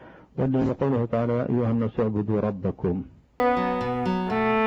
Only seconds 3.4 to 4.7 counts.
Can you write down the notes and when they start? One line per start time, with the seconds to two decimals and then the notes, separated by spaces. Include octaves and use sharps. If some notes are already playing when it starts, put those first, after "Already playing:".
Already playing: B3 C#4 B4
3.57 F#3
3.81 B2
4.05 F#3
4.29 B2 A3